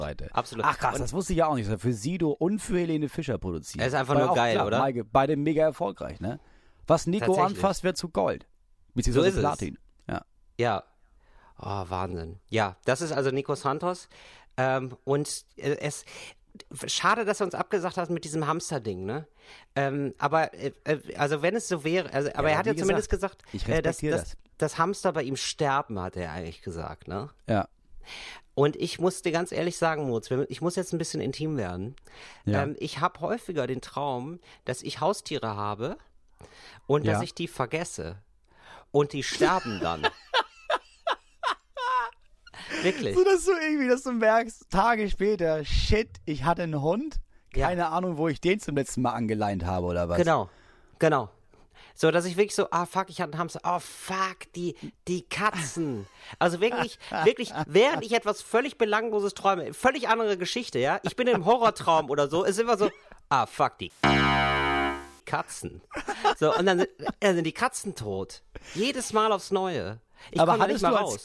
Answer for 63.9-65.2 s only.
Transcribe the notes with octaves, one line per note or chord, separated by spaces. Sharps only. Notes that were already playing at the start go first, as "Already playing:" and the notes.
C#2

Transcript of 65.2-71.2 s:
Katzen. So, und dann dann sind die Katzen tot. Jedes Mal aufs Neue. Ich Aber hattest du als raus.